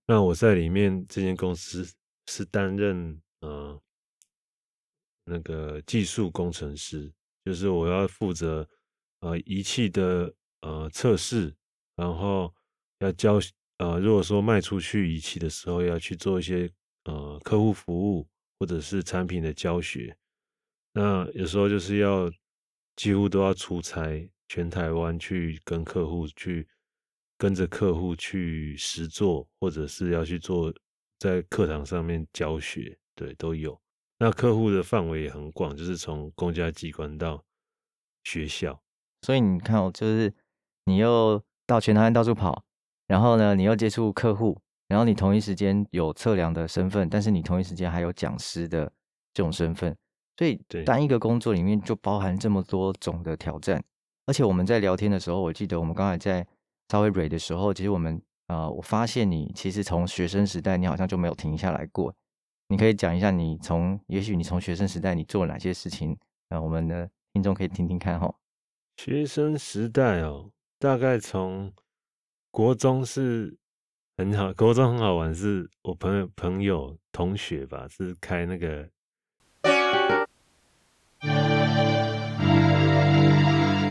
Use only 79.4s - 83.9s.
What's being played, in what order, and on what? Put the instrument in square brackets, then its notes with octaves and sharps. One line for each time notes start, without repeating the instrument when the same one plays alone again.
[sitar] C#4 F#4 D5
[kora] G4
D4 A#4
[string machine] A2 D3 D5 G5
G2 D3 E4 F5 A#5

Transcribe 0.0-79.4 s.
那我在里面这间公司是担任呃。那个技术工程师，就是我要负责呃仪器的呃测试，然后要教呃如果说卖出去仪器的时候，要去做一些呃客户服务或者是产品的教学。那有时候就是要几乎都要出差，全台湾去跟客户去跟着客户去实做，或者是要去做在课堂上面教学对，都有。那客户的范围也很广，就是从公家机关到学校。所以你看哦，就是你又到全台湾到处跑，然后呢，你又接触客户，然后你同一时间有测量的身份，但是你同一时间还有讲师的这种身份，所以单一个工作里面就包含这么多种的挑战。而且我们在聊天的时候，我记得我们刚才在稍微蕊的时候，其实我们呃，我发现你其实从学生时代你好像就没有停下来过。你可以讲一下你从，也许你从学生时代你做了哪些事情？呃，我们的听众可以听听看哈。学生时代哦，大概从国中是很好，国中很好玩，是我朋友朋友同学吧，是开那个